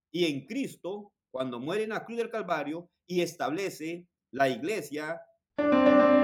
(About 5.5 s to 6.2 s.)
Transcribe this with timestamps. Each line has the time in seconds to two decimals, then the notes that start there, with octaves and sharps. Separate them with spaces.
5.58 D4
5.72 C4
5.86 D4
6.00 C4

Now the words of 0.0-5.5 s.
Y en Cristo, cuando muere en la cruz del Calvario y establece la iglesia